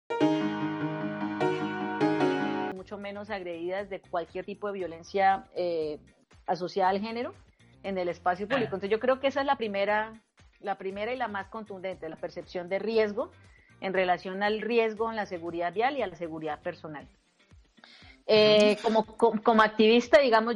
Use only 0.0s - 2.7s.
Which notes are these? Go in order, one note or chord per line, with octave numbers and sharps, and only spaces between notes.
A#4
D#3 D#4 G#4
G#2
D#3
D#3
G#2
G#2
D#3 F#4 A#4
G#2
G#2
D#3 D#4 G#4
D#3 C#4 F#4
G#2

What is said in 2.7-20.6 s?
mucho menos agredida de cualquier tipo de violencia eh, asociada al género en el espacio público. Entonces yo creo que esa es la primera, la primera y la más contundente, la percepción de riesgo en relación al riesgo en la seguridad vial y a la seguridad personal. Eh, como, como, activista, digamos,